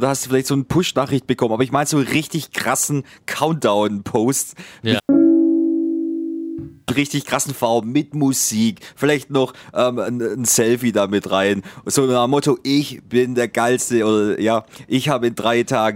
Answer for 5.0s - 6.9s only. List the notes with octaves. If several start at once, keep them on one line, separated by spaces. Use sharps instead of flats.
C#4 E4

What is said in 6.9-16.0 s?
mit richtig krassen Farben, mit Musik, vielleicht noch ähm, ein, ein Selfie da mit rein. So nach dem Motto, ich bin der Geilste oder ja, ich habe in drei Tagen